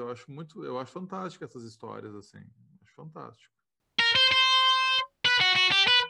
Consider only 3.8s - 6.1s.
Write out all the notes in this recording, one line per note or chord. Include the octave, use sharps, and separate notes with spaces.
A#4
C5
C5
B4
F#4
F#4
G4
B4